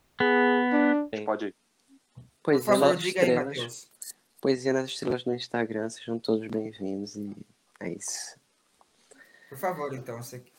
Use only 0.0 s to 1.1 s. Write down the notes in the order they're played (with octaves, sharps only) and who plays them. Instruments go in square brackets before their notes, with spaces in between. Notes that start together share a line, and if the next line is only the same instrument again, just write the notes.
[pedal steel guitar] B3 [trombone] G#4
[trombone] D4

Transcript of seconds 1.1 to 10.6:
a gente pode... Poesia Por favor, diga estrelas, aí, Matheus. Poesia nas Estrelas no Instagram, sejam todos bem-vindos e é isso. Por favor, então, você